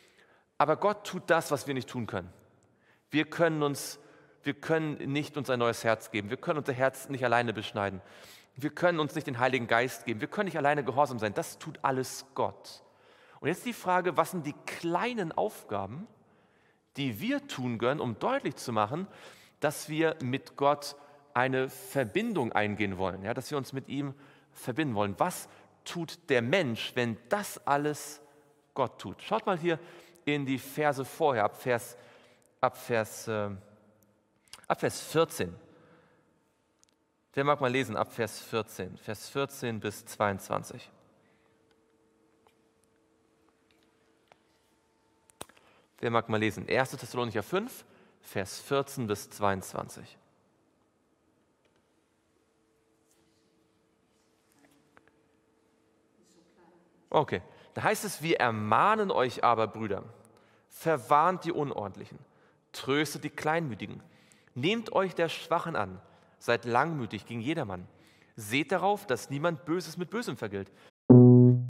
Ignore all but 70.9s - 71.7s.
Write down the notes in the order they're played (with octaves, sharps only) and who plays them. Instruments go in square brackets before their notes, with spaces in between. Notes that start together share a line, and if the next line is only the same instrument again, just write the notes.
[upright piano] B2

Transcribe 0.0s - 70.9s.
Aber Gott tut das, was wir nicht tun können. Wir können uns, wir können nicht uns ein neues Herz geben, wir können unser Herz nicht alleine beschneiden. Wir können uns nicht den Heiligen Geist geben. Wir können nicht alleine gehorsam sein. Das tut alles Gott. Und jetzt die Frage, was sind die kleinen Aufgaben, die wir tun können, um deutlich zu machen, dass wir mit Gott eine Verbindung eingehen wollen, ja, dass wir uns mit ihm verbinden wollen. Was tut der Mensch, wenn das alles Gott tut? Schaut mal hier in die Verse vorher, ab Vers, ab Vers, äh, ab Vers 14. Wer mag mal lesen ab Vers 14, Vers 14 bis 22. Wer mag mal lesen? 1. Thessalonicher 5, Vers 14 bis 22. Okay, da heißt es, wir ermahnen euch aber, Brüder, verwarnt die Unordentlichen, tröstet die Kleinmütigen, nehmt euch der Schwachen an, seid langmütig gegen jedermann. Seht darauf, dass niemand Böses mit Bösem vergilt,